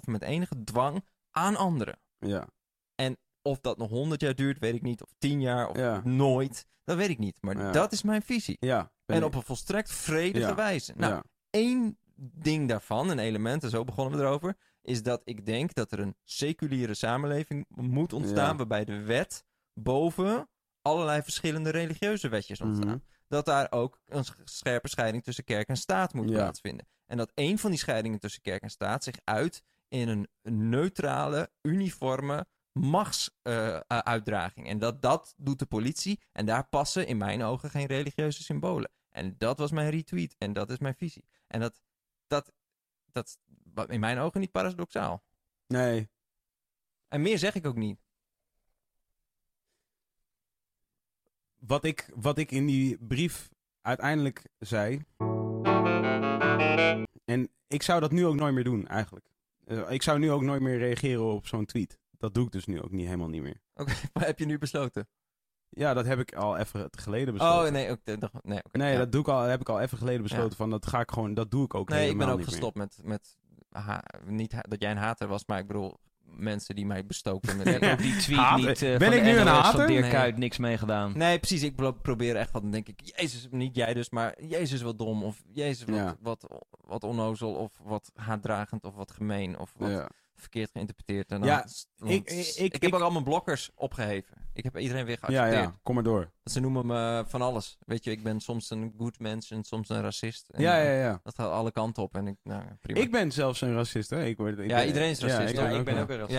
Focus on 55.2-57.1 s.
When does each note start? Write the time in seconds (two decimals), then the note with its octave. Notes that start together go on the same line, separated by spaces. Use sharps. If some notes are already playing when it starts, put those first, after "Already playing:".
Already playing: A2 F#3 A3
55.65 A2 F#3 G3 A3
55.85 F3
56.03 C3
56.22 C#3
56.40 A2 D3 F#3 A3
56.59 D#3
56.77 E3